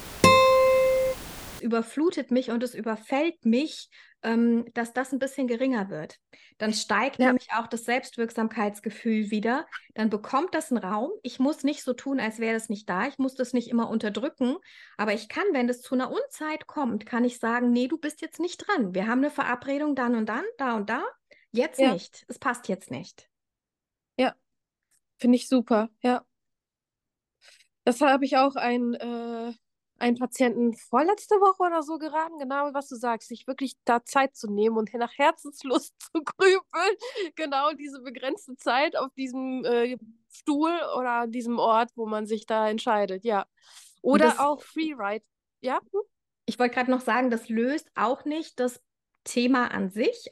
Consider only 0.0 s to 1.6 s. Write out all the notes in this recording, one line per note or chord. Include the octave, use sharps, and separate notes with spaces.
C5